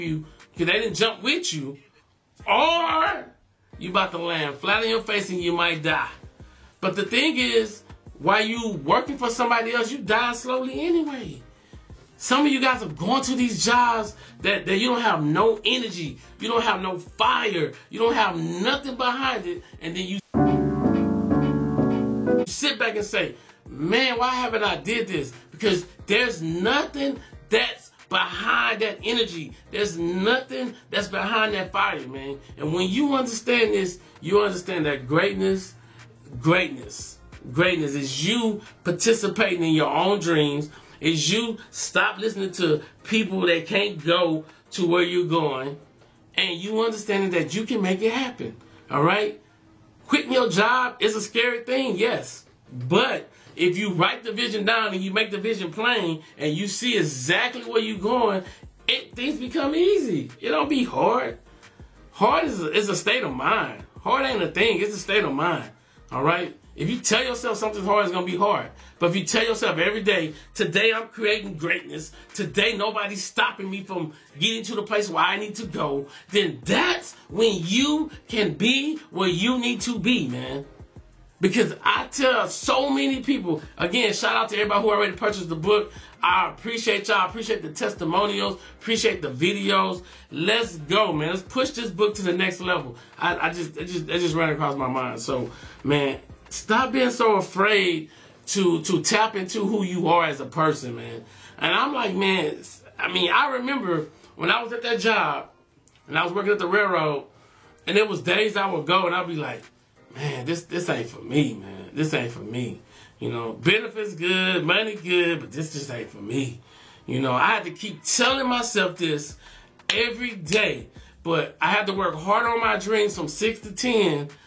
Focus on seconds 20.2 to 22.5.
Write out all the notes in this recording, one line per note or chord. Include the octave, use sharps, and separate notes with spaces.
D2 C#3 G3 D4 F#4
G2 E3 A3 C#4
D2 D3 A3 C#4
B2 A3 C#4
G3 B3 E4 B4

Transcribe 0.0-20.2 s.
you because they didn't jump with you, or you about to land flat on your face and you might die. But the thing is, while you working for somebody else, you die slowly anyway. Some of you guys are going to these jobs that, that you don't have no energy, you don't have no fire, you don't have nothing behind it, and then you